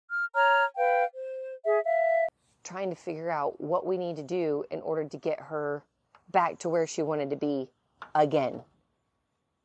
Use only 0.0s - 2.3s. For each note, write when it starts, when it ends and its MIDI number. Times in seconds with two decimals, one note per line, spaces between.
0.10 0.25 89
0.34 0.64 73
0.34 0.64 82
0.34 0.64 89
0.76 1.03 71
0.76 1.03 77
0.76 1.03 79
1.13 1.53 72
1.64 1.79 68
1.64 1.79 76
1.84 2.25 76
1.84 2.25 77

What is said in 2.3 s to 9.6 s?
trying to figure out what we need to do in order to get her back to where she wanted to be again.